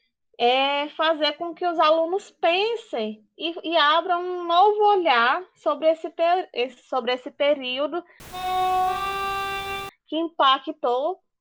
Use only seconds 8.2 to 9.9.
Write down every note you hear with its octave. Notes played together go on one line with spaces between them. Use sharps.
F#4
G4